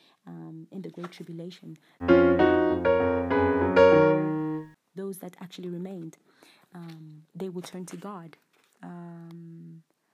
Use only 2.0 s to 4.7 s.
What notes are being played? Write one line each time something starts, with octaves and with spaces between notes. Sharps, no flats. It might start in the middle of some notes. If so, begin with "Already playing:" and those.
Already playing: F2
F3 C#4 F4
F3 D#4 F#4
F2
A#4 C#5
F2
F#2 G#4 B4
F#3
A#4 C#5
D#3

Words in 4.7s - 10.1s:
those that actually remained, um, they will turn to God, um,